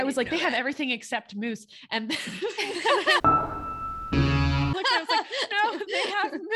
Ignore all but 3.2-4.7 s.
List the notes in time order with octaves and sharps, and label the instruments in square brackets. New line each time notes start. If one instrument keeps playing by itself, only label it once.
[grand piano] E6
[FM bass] D#2 [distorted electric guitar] C#3